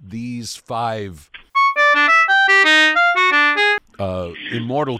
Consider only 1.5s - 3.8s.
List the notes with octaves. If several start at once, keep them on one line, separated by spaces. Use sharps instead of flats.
C#6
D5
D4
E5
G5
G4
D#4
F5
F#4
D4
G#4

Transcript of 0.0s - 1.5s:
these five